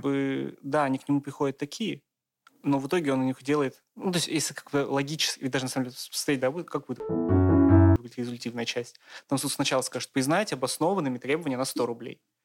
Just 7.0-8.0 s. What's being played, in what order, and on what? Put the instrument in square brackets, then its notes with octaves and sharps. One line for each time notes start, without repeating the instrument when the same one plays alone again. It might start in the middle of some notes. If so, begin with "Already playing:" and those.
Already playing: [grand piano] A4
E3 B3
F#2 C#4 F#4
E3 C#4
F#2 E4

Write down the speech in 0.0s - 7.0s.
бы, да, они к нему приходят такие, но в итоге он у них делает... Ну, то есть, если как бы логически, даже на самом деле стоять, да, как будет